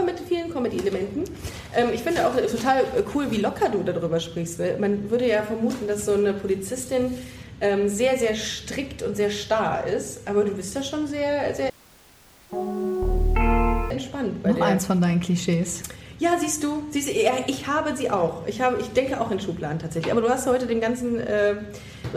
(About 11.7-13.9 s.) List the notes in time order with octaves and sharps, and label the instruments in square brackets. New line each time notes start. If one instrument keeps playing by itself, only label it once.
[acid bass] G#3 [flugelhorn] F#4
[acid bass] D#1
[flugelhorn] A#3 [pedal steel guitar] F4 A4